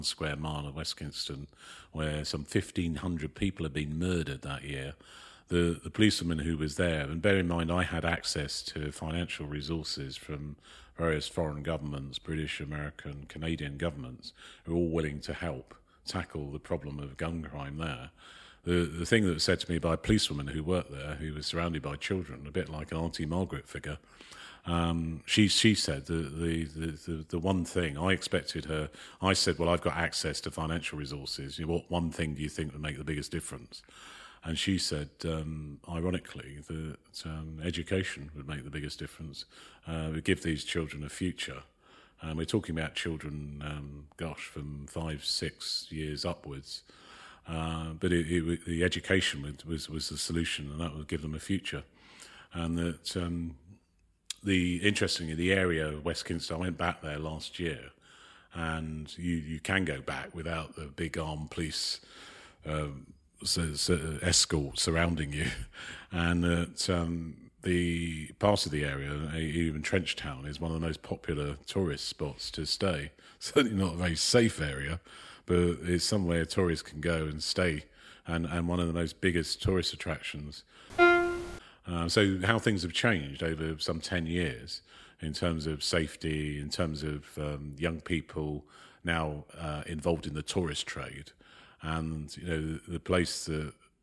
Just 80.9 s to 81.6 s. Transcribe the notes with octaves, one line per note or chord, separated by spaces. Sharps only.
F4